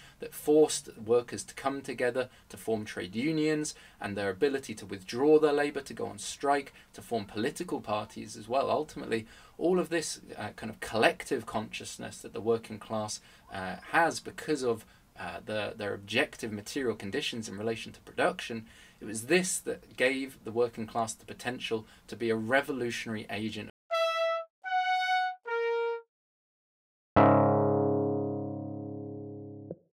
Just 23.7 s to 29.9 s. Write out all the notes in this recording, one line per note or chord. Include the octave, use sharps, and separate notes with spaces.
E5
F#5
A#4
G#2 C#3 A#4 E5